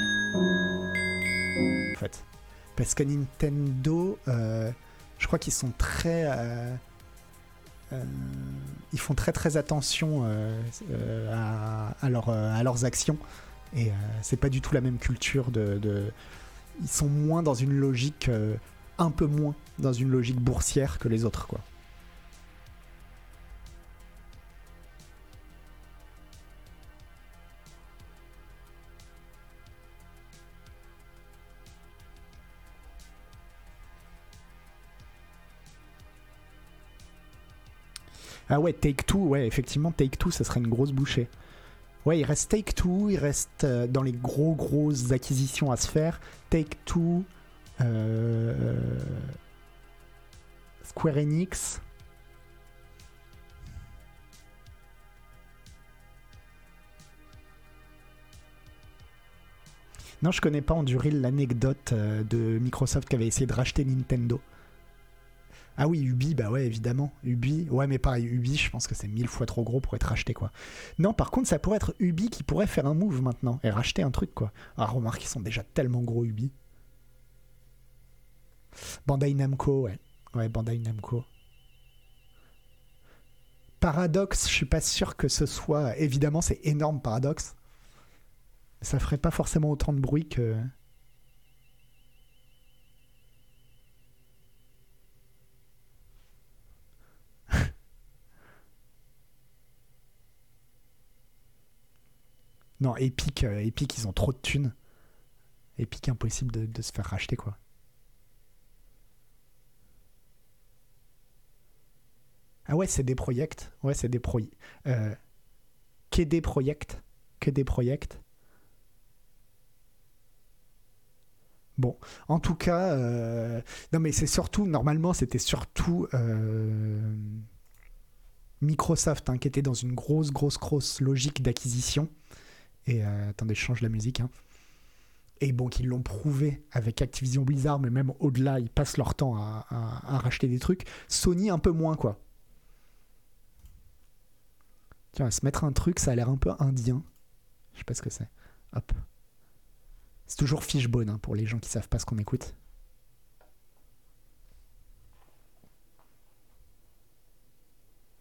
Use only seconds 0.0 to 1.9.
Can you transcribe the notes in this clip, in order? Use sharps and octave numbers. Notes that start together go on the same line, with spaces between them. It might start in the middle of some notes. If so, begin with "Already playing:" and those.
Already playing: G#1 G#2 G#6
F#1 F#2 F3
C7
C7
C#7
G#1 F#2 D#3 F#3 C4